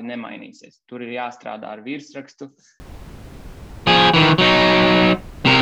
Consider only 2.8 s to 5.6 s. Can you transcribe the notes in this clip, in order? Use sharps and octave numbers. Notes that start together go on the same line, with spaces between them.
F3 G#4
D#3 E3
F#3 D#4
C3 A#4